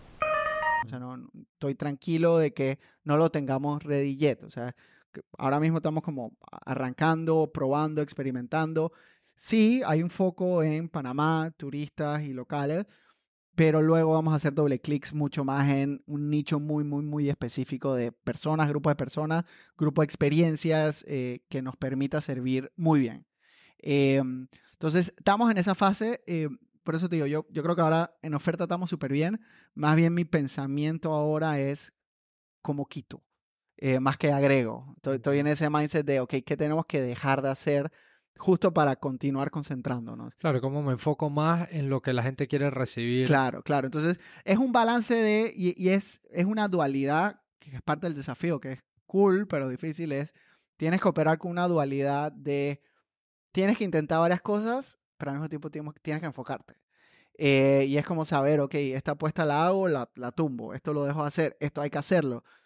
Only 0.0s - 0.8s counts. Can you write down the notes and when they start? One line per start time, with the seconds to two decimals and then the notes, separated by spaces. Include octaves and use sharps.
0.22 D#5
0.34 D5
0.46 D#5
0.62 A#5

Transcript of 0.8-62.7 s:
O sea, no, estoy tranquilo de que no lo tengamos ready yet. O sea, ahora mismo estamos como arrancando, probando, experimentando. Sí, hay un foco en Panamá, turistas y locales, pero luego vamos a hacer doble clics mucho más en un nicho muy, muy, muy específico de personas, grupos de personas, grupo de experiencias eh, que nos permita servir muy bien. Eh, entonces, estamos en esa fase. Eh, por eso te digo, yo, yo creo que ahora en oferta estamos súper bien. Más bien mi pensamiento ahora es como quito. Eh, más que agrego. Estoy, en ese mindset de, ok, ¿qué tenemos que dejar de hacer justo para continuar concentrándonos? Claro, como me enfoco más en lo que la gente quiere recibir. Claro, claro. Entonces, es un balance de, y, es, es una dualidad que es parte del desafío, que es cool, pero difícil, es, tienes que operar con una dualidad de, tienes que intentar varias cosas, pero al mismo tiempo tienes, que enfocarte. Eh, y es como saber, ok, esta apuesta la hago, la, la tumbo, esto lo dejo de hacer, esto hay que hacerlo.